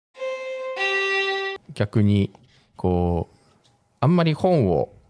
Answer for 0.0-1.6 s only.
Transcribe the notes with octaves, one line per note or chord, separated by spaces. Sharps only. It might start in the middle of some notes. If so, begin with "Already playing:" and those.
C5
G4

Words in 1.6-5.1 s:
逆にこうあんまり本を